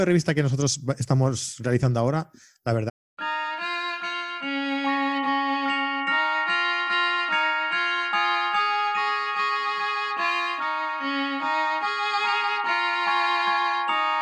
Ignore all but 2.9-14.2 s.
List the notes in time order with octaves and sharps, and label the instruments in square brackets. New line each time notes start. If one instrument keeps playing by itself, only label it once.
[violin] D#4 [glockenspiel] F6 G#6 F7
[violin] F4 [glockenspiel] F6 G#6 F7
[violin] F4 [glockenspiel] F6 C#7 F7
[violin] C#4 [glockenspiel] F6 C#7 F7
[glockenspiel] G#5 C#6 A#6
[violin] C#4 [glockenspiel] G#5 C#6 A#6
[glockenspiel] F6 A#6 C#7 F7
[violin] D#4 [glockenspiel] F6 A#6 C#7 F7
[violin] F4 [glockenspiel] F6 A#6 F7
[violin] F4 [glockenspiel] F6 A#6 F7
[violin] D#4 [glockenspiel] F6 G#6 C#7 F7
[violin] F4 [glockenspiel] F6 G#6 C#7 F7
[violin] F4 [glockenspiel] G#5 D#6 G#6 C#7 F7
[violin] G#4 [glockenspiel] G#5 D#6 G#6 C#7 F7
[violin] G#4 [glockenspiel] C#6 A#6 D#7
[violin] G#4 [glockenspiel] C#6 A#6 D#7
[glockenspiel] C#6 G#6 D#7
[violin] F4 [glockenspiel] C#6 G#6 D#7
[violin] D#4 [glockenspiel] C#6 F6 A#6 C#7
[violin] C#4 [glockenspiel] C#6 F6 A#6 C#7
[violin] D#4 [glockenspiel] G#5 C#6 F6 A#6
[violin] G#4 [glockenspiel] G#5 C#6 F6 A#6
[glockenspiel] A#5 F6 A#6 C#7 F7
[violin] F4 [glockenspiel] A#5 F6 A#6 C#7 F7
[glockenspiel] G#5 C#6 G#6
G#5 C#6 G#6
[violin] D#4 [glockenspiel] A#5 D#6 C#7 F7